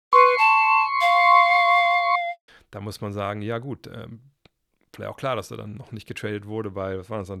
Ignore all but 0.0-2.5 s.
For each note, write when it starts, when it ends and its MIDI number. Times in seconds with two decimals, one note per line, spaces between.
0.13 0.35 71
0.13 2.15 84
0.13 2.15 85
0.38 0.85 81
1.01 2.30 77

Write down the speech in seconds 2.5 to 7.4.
da muss man sagen, ja gut, ähm, vielleicht auch klar, dass er dann noch nicht getradet wurde, weil, was waren das dann,